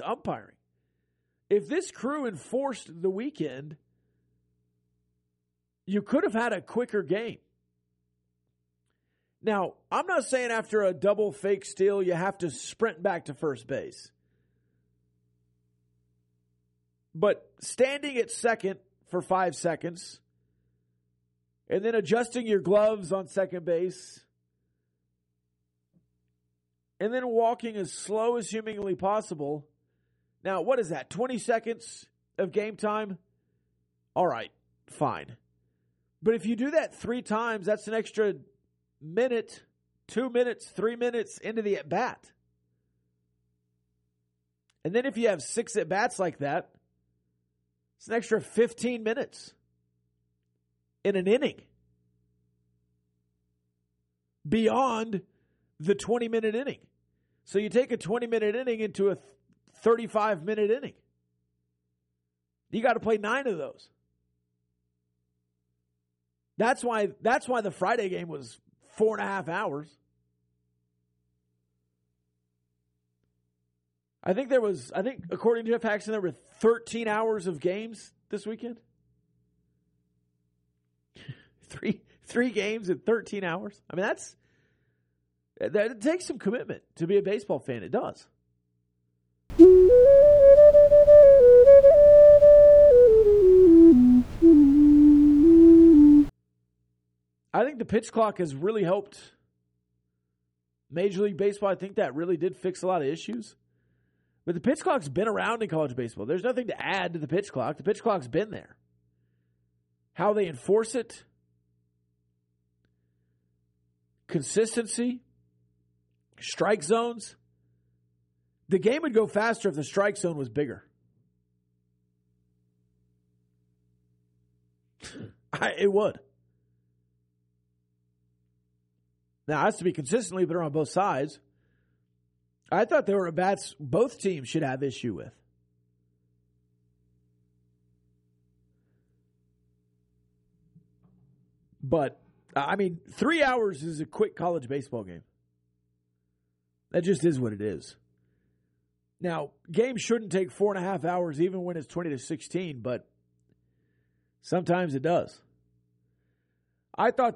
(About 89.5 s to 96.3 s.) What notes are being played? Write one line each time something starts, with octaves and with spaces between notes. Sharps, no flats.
E4
F#4
B4
C#5
D5
C#5
D5
D5
D5
D5
C#5
B4
C#5
C#5
E5
D5
D5
B4
A4
G#4
F#4
E4
B3
E4
D4
C#4
D4
E4
D4